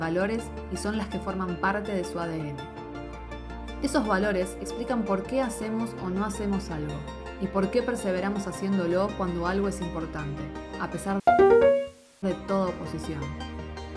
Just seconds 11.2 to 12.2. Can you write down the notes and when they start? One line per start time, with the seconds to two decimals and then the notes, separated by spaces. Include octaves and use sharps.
11.27 F5
11.39 G4
11.50 A#4
11.61 C#5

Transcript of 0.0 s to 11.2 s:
valores y son las que forman parte de su ADN. Esos valores explican por qué hacemos o no hacemos algo, y por qué perseveramos haciéndolo cuando algo es importante, a pesar